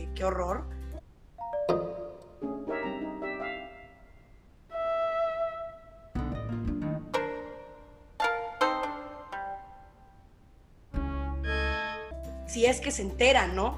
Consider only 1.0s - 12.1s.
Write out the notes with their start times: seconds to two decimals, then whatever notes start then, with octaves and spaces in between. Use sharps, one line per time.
1.38 F5 A#5
1.53 D5
1.69 F2 D#4
2.42 A3 C#4 D4 G#4
2.67 D#4 G4 A#4 C#5 E5 A#5
2.83 G3 C4 A#5
3.01 D#4
3.22 G4 D5 E5
3.40 E5 F5
4.74 E5
6.15 B1 D3 B3
6.32 A1 D5 D#5
6.49 A#3 F4
6.65 F#3 D4
6.81 A2 D#3 D#4
7.14 D4 A#4 C5
8.20 A#4 F5 A5
8.61 C4 D#4 A4 C5
8.83 D4
9.32 G3
10.94 C#2 C#4 E4
11.45 A3 A4 D#5 G#6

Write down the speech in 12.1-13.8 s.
si es que se enteran, ¿no?